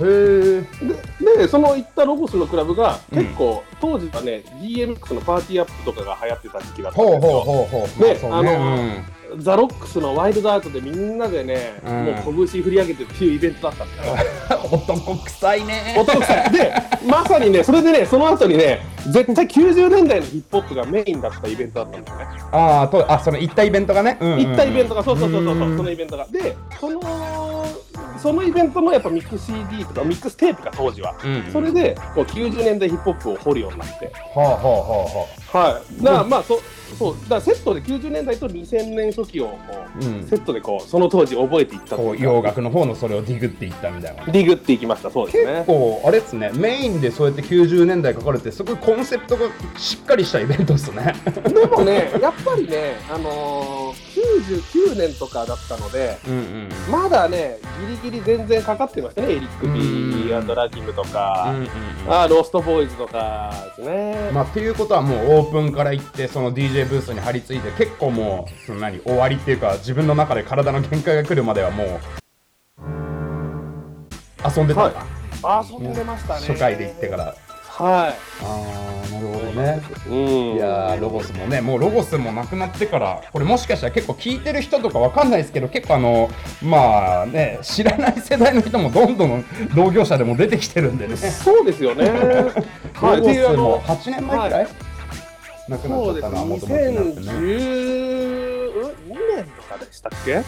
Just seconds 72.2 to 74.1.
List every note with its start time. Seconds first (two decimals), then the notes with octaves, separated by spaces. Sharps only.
72.80 D#2 D3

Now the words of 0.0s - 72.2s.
え ででその行ったロゴスのクラブがうん結構、当時はね DMX のパーティーアップとかが流行ってた時期だったんほうですよ。ほうほうほうでまあね。あのザ・ロックスのワイルドアートでみんなでね、うん。もう拳振り上げてっていうイベントだったんだよ。う ん男臭いね。男臭い。で、まさにね、それでね、その後にね、絶対90年代のヒップホップがメインだったイベントだったんだよね。ああとあその行ったイベントがね、うんうんうん。行ったイベントが、そうそうそうそう、んそのイベントが。で、その、そのイベントのやっぱミックス CD とかミックステープか当時は。うんそれでこう90年代ヒップホップを掘るようになって、はあはあはあははい、だからまあそ そう。だからセットで90年代と2000年初期をこ う、うん。セットでこうその当時覚えていったこう洋楽の方のそれをディグっていったみたいな。ディグっていきました。そうです結ね構あれっすね。メインでそうやって90年代書かれてすごいコンセプトが しっかりしたイベントっすね。でもねやっぱりねあのー、99年とかだったのでうんうん。まだねギリギリ全然かかってましたねエリック・ビうん。ーラキムとか、うんうんうん。あーローストボーイズとかですね、まあっていうことはもうオープンから行ってその DJ ブースに張り付いて結構もうその何終わりっていうか自分の中で体の限界が来るまではもう